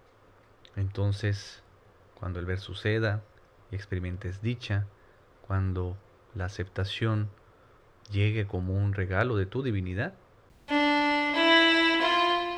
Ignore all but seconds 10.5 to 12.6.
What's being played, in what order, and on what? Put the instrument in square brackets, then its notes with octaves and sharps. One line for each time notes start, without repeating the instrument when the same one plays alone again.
[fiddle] D4
E4
F4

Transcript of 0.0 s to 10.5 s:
Entonces, cuando el ver suceda y experimentes dicha, cuando la aceptación llegue como un regalo de tu divinidad,